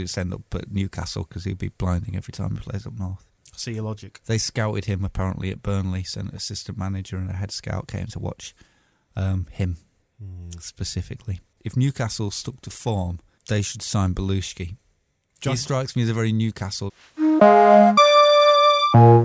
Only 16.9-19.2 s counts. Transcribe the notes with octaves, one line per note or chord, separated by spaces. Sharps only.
D#4
G#3 F5
D5 D6
A#2 G#5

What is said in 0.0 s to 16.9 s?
just end up at Newcastle because he'll be blinding every time he plays up north. See your logic. They scouted him apparently at Burnley. Sent an assistant manager and a head scout came to watch um, him specifically. If Newcastle stuck to form, they should sign Bellusci. John- he strikes me as a very Newcastle